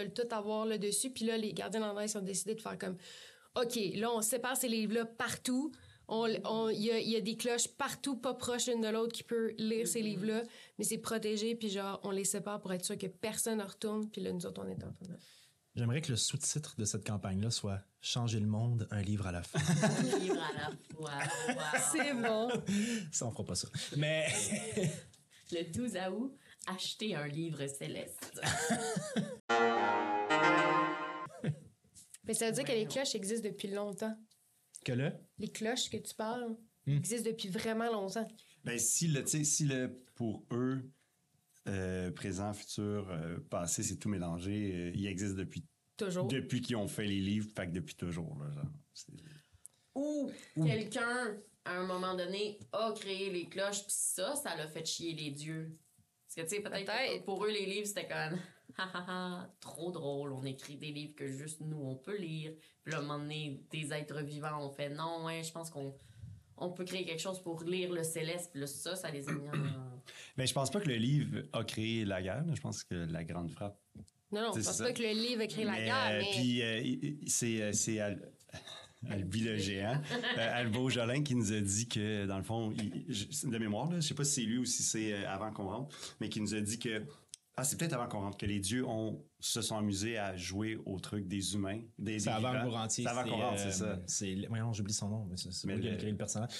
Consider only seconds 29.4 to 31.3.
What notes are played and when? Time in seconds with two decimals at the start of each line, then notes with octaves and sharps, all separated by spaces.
29.49 A#2 F5
29.58 G5
29.76 G#2 G#5
30.30 D#3 C6
30.43 F3
30.57 D#3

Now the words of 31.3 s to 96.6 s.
Mais ça veut dire que les cloches existent depuis longtemps. que là, Les cloches que tu parles? Existent depuis vraiment longtemps. Ben, si le, tu sais, si le, pour eux, euh, présent, futur, euh, passé, c'est tout mélangé, euh, il existe depuis, Toujours. depuis qu'ils ont fait les livres, fait que depuis toujours, là, genre. Ou quelqu'un, à un moment donné, a créé les cloches, puis ça, ça l'a fait chier les dieux. Parce que, tu sais, peut-être pour eux, les livres, c'était comme, ha ha ha, trop drôle, on écrit des livres que juste nous, on peut lire. Puis là, à un moment donné, des êtres vivants ont fait, non, ouais, je pense qu'on on peut créer quelque chose pour lire le céleste. Là, ça, ça les a mis en... Ben, je pense pas que le livre a créé la guerre, je pense que la grande frappe. Non, non, je pense ça. pas que le livre a créé la Mais, guerre, euh, mais... Puis euh, c'est euh, c'est Al- Albi le géant, Albo Jolin qui nous a dit que dans le fond, il- de mémoire, là, je sais pas si c'est lui ou si c'est avant qu'on rentre, mais qui nous a dit que ah c'est peut-être avant qu'on rentre que les dieux ont se sont amusés à jouer au truc des humains, des c'est avant vivants. que vous rentiez. C'est avant qu'on rentre, euh, c'est ça. C'est, voyons, j'oublie son nom, mais c'est, moi qui ai le- créé le personnage.